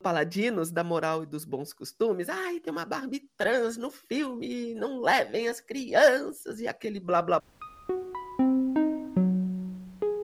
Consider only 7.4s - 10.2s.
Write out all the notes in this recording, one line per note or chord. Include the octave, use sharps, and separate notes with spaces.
D#6
F#4
B5
C4
D#4
F#3
G#4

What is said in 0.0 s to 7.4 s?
Paladinos da moral e dos bons costumes. Ai, tem uma Barbie trans no filme, não levem as crianças e aquele blá blá